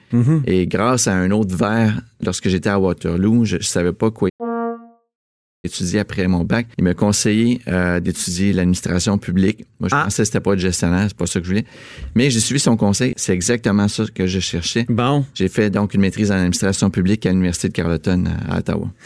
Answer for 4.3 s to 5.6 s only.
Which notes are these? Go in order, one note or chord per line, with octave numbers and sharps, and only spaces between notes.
A#3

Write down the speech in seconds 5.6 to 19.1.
étudier après mon bac. Il m'a conseillé euh, d'étudier l'administration publique. Moi, je Ah. pensais que c'était pas de gestionnaire, c'est pas ça que je voulais. Mais j'ai suivi son conseil. C'est exactement ça que je cherchais. Bon. J'ai fait donc une maîtrise en administration publique à l'Université de Carleton à Ottawa.